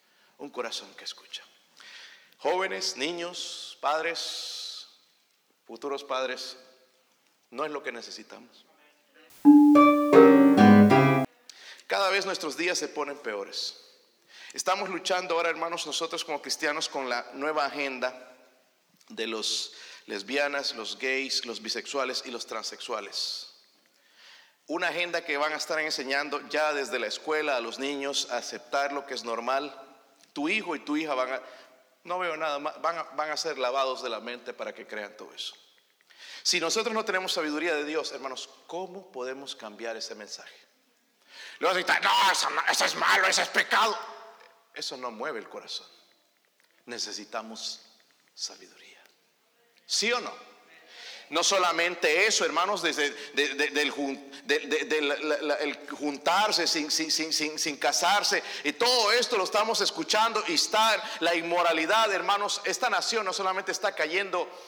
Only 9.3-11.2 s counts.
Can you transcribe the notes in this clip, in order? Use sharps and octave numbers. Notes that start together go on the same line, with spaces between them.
D4
D5
D3 F#3 G3 C#4 G4 A#4
G#2 G3 G#3 B3
C#3 C4 E4 G4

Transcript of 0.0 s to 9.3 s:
un corazón que escucha. Jóvenes, niños, padres, futuros padres, no es lo que necesitamos.